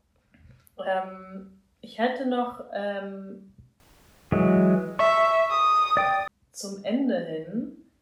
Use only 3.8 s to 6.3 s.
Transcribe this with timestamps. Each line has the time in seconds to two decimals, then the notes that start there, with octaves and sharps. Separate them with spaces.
4.32 E3 F#3 G#3
4.99 E5 C#6
5.50 D#6
5.97 D5 G5